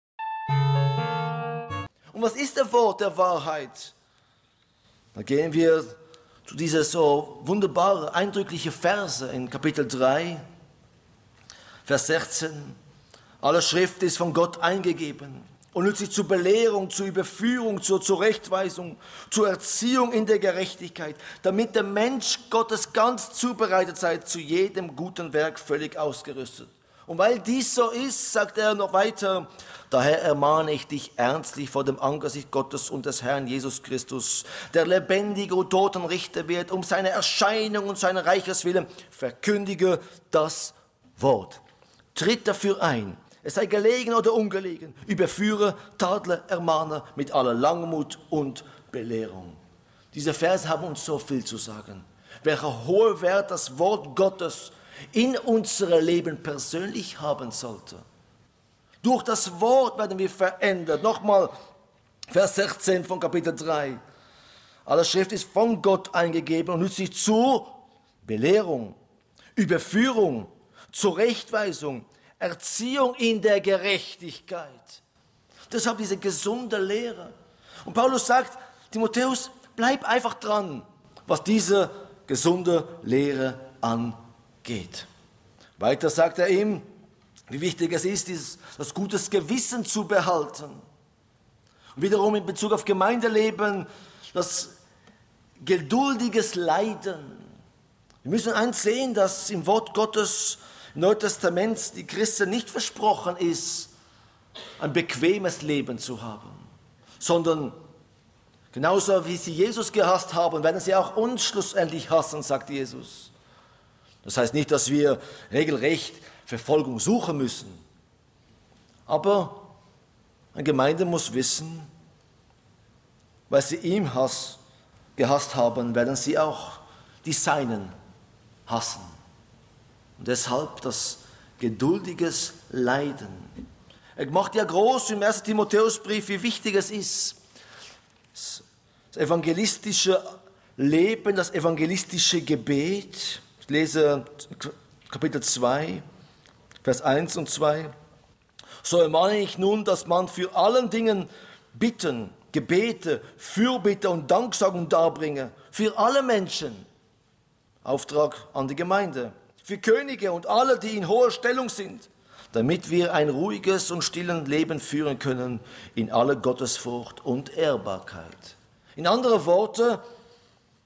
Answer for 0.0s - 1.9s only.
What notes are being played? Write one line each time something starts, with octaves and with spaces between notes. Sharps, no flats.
A5
C#3 A4
C#5
D#3 A#3
G2 C#5